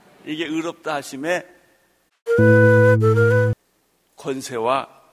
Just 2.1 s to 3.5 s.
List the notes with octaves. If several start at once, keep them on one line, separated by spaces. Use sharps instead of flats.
A#4
A2 B4
A4
A#4
B4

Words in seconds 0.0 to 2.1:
이게 의롭다 하심의